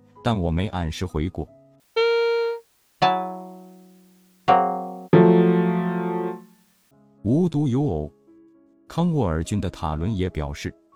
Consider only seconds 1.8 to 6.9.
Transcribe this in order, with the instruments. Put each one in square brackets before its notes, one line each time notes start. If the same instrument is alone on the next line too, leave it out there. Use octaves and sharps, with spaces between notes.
[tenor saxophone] A#4
[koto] F#3 E4 E5 G#5 A5
F#3 A#3 C4
[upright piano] F3 F#3 A3